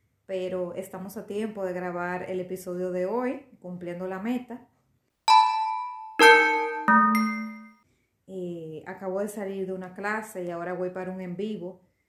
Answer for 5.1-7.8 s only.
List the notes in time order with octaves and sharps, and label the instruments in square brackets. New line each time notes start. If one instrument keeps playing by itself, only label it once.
[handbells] A5 B5
D#4 A#4 A5 G6 C#7
A3
C7